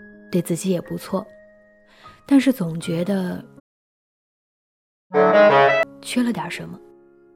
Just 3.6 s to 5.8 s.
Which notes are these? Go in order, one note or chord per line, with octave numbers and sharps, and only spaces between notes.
A2 D3 F#3
D#3 G#3
C#3
E5